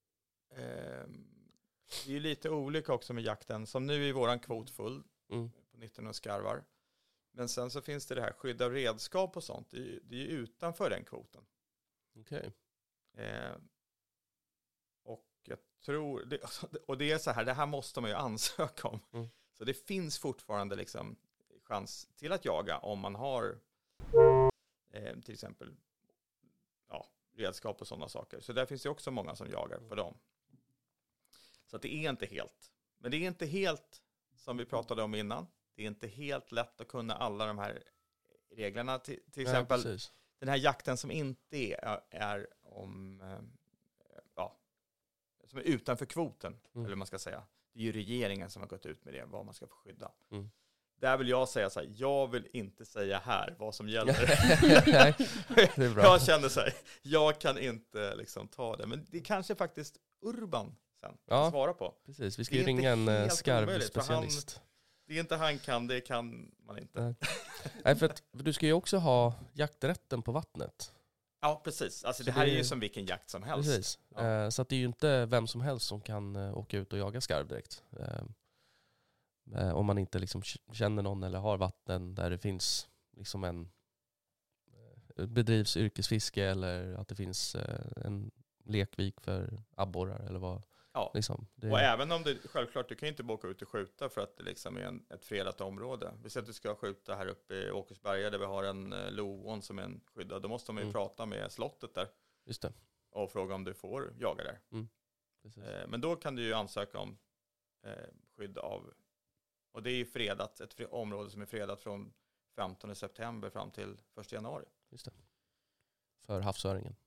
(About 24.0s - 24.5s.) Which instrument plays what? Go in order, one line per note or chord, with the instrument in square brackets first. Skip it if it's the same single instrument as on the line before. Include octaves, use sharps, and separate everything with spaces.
[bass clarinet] C3 [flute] A#4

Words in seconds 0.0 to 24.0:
eh, det är ju lite olika också med jakten, som nu är våran kvot full Mm. på 19 skarvar. Men sen så finns det det här skydd av redskap och sånt, det är ju, det är ju utanför den kvoten. Okej. Eh, och jag tror, det, och det är så här, det här måste man ju ansöka om. Mm. Så det finns fortfarande liksom chans till att jaga om man har